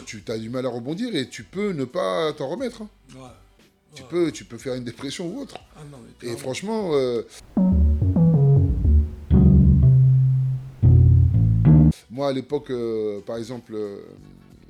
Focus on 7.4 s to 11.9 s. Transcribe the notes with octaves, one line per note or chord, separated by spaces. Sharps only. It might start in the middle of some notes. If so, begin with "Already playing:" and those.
F#3
D2
F#2
E3
C#3
F#2
A#1
D2
D#1 C#2 F#3 G#3
C3
G#1 F2 B2
A1
D2 D#3 A#3 D4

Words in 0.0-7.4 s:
Tu, as du mal à rebondir et tu peux ne pas t'en remettre. hein. Ouais. Tu, Ouais. peux, tu peux faire une dépression ou autre. Ah non, Et franchement, euh,